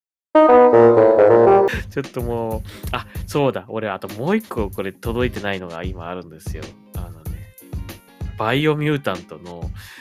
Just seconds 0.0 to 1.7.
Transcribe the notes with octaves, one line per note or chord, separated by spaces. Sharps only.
D#4
B3
A#2
A2
G#2
A#2
G3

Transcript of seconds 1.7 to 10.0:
ちょっともう、あ、そうだ、俺、あともう一個これ届いてないのが今あるんですよ。あのね、バイオミュータントの、